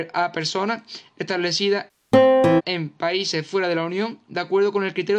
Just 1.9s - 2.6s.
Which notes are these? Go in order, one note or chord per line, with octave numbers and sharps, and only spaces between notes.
C4
E3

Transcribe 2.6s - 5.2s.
en países fuera de la Unión de acuerdo con el criterio